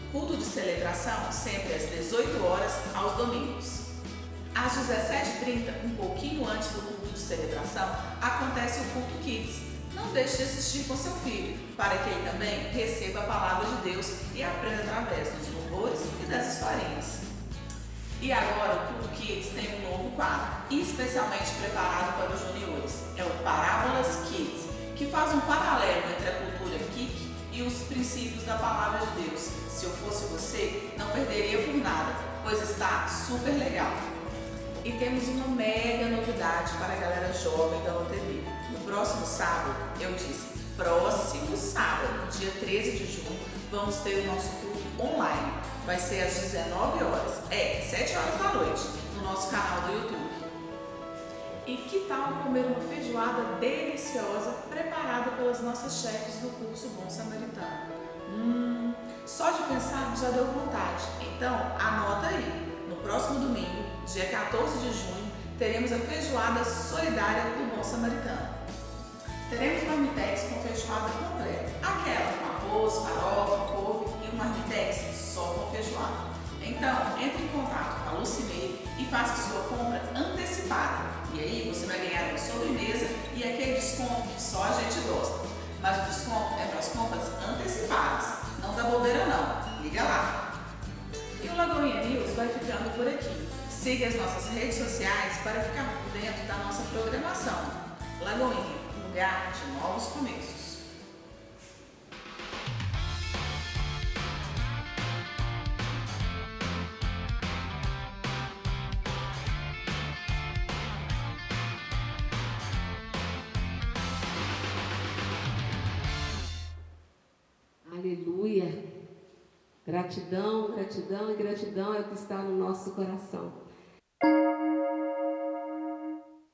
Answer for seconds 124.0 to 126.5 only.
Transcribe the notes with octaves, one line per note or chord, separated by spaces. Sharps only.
D#4 C#5 F5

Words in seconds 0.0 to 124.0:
Culto de celebração sempre às 18 horas aos domingos. Às 17h30, um pouquinho antes do culto de celebração, acontece o culto Kids. Não deixe de assistir com seu filho, para que ele também receba a palavra de Deus e aprenda através dos louvores e das historinhas. E agora o Culto Kids tem um novo quadro, especialmente preparado para os juniores. É o Parábolas Kids que faz um paralelo entre a cultura kick e os princípios da palavra de Deus. Se eu fosse você, não perderia por nada, pois está super legal. E temos uma mega novidade para a galera jovem da OTB. No próximo sábado, eu disse, próximo sábado, dia 13 de junho, vamos ter o nosso culto online. Vai ser às 19 horas, é, 7 horas da noite, no nosso canal do YouTube. E que tal comer uma feijoada deliciosa preparada pelas nossas chefes do curso Bom Samaritano? Hum, só de pensar já deu vontade. Então, anota aí. No próximo domingo, dia 14 de junho, teremos a feijoada solidária do Bom Samaritano. Teremos marmitex com feijoada completa. Aquela com arroz, farofa, couve e um marmitex só com feijoada. Então, entre em contato com a Lucimei e faça sua compra antecipada e aí você vai ganhar uma sobremesa e aquele desconto que só a gente gosta. Mas o desconto é para as compras antecipadas. Não dá bobeira não. Liga lá. E o Lagoinha News vai ficando por aqui. Siga as nossas redes sociais para ficar por dentro da nossa programação. Lagoinha, lugar de novos começos. Gratidão, gratidão e gratidão é o que está no nosso coração.